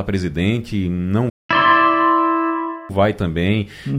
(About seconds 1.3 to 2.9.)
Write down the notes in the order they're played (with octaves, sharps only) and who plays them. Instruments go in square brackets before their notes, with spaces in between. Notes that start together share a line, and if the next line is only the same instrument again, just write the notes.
[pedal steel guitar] E4 D5 C6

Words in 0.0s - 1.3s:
presidente, não